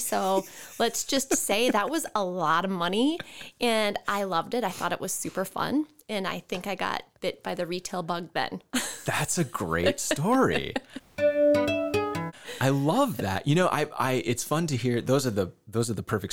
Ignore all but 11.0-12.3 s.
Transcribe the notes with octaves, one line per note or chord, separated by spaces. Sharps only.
D4
B3
E5
G#4
E3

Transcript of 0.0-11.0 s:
So let's just say that was a lot of money. And I loved it. I thought it was super fun. And I think I got bit by the retail bug then. That's a great story.